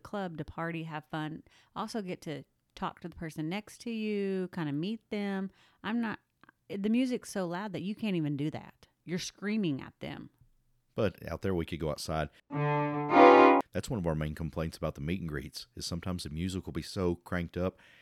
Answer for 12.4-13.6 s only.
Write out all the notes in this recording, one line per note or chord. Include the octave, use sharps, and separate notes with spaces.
D3
C#4 D#4 F4 G4 B4